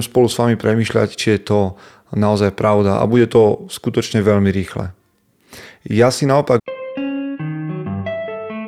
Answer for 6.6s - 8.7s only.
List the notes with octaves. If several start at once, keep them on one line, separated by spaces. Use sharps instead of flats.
C5
C#4
D#3
F#3
G2
E5
A4
A3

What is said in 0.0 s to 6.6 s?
spolu s vami premyšľať, či je to naozaj pravda a bude to skutočne veľmi rýchle. Ja si naopak